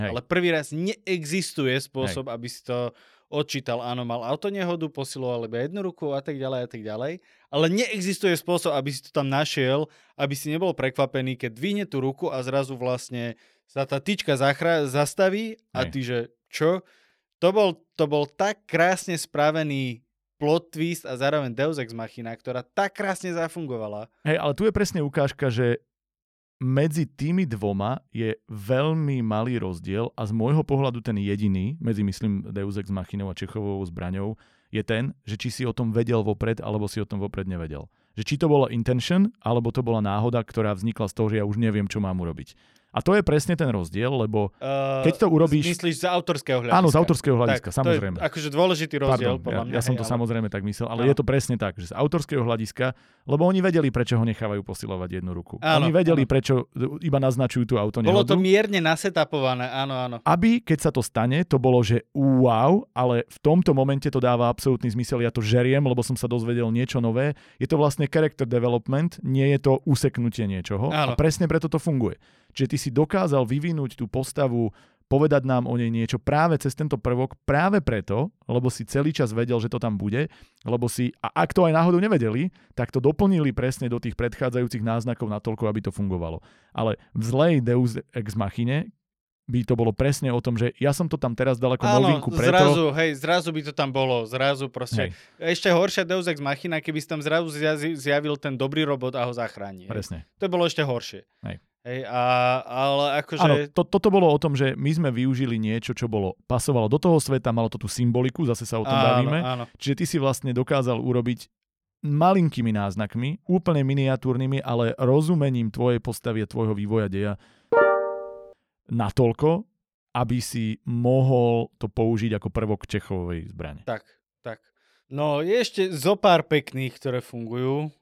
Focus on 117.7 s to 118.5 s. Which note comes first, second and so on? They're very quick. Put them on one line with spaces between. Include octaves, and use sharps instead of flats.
A#4 D5 G4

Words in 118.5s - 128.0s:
natoľko, aby si mohol to použiť ako prvok Čechovej zbrane. Tak, tak. No je ešte zo pár pekných, ktoré fungujú.